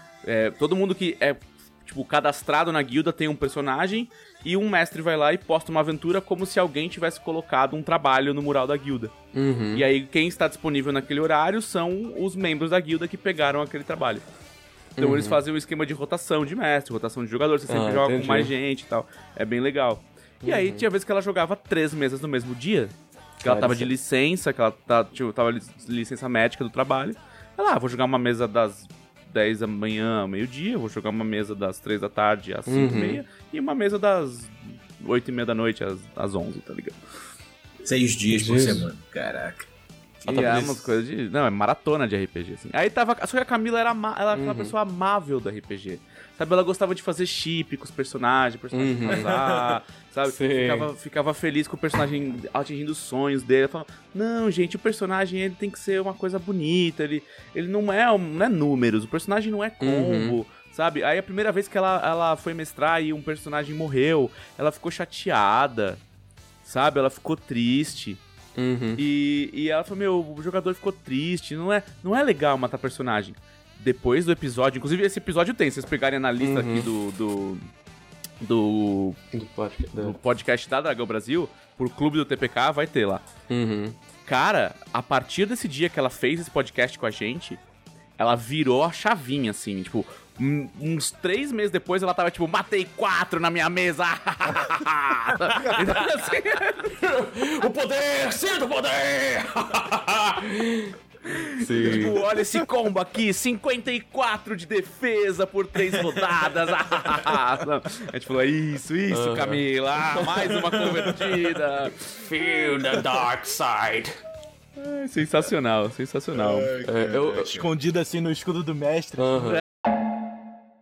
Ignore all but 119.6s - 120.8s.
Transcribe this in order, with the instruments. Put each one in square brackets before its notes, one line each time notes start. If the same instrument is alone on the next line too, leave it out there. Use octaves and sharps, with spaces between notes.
[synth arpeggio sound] A3 C#5 E5 F5 G#5